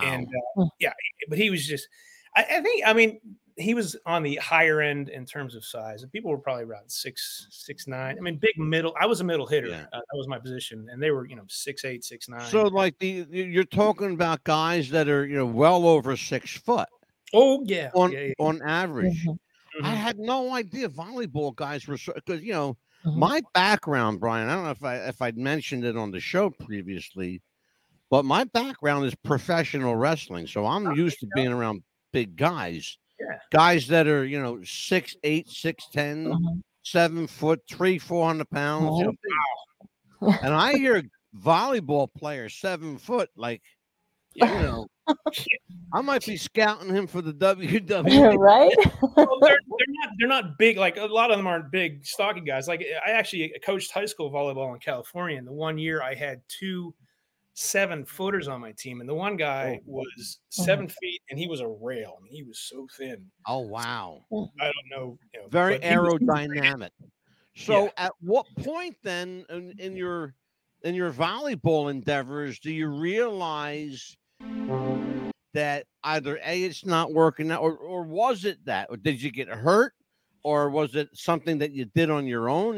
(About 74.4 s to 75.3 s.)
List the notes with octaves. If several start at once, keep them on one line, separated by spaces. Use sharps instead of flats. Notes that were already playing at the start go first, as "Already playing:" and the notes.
Already playing: A3 C4
C3 B3 D4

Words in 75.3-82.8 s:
that either a it's not working out, or or was it that, or did you get hurt, or was it something that you did on your own?